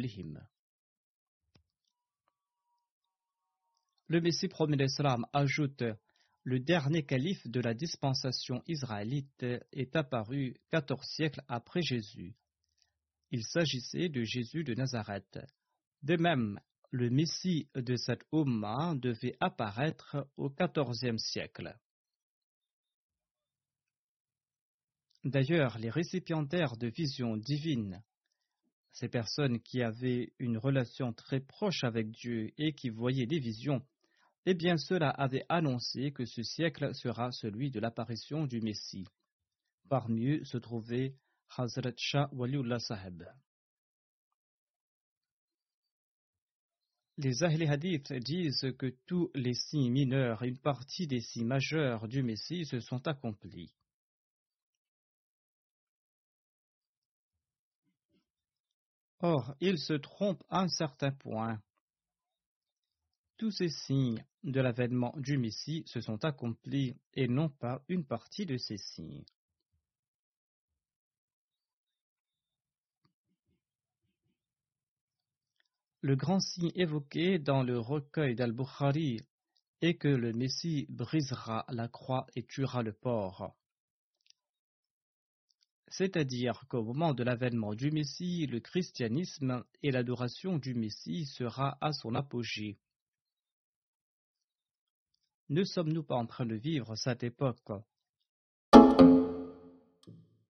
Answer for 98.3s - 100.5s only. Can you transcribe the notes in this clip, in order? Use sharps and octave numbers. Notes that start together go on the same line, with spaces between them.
G#3 A#3 C4 C#4 E4 A4
F2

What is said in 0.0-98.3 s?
Messie promis d'Islam ajoute Le dernier calife de la dispensation israélite est apparu quatorze siècles après Jésus il s'agissait de Jésus de Nazareth. De même, le Messie de cette Ummah devait apparaître au XIVe siècle. D'ailleurs, les récipiendaires de visions divines, ces personnes qui avaient une relation très proche avec Dieu et qui voyaient des visions, eh bien cela avait annoncé que ce siècle sera celui de l'apparition du Messie. Parmi eux se trouvait Hazrat Shah Waliullah Sahib. Les Ahl Hadith disent que tous les signes mineurs et une partie des signes majeurs du Messie se sont accomplis. Or, ils se trompent à un certain point. Tous ces signes de l'avènement du Messie se sont accomplis et non pas une partie de ces signes. Le grand signe évoqué dans le recueil d'Al-Bukhari est que le Messie brisera la croix et tuera le porc. C'est-à-dire qu'au moment de l'avènement du Messie, le christianisme et l'adoration du Messie sera à son apogée. Ne sommes-nous pas en train de vivre cette époque?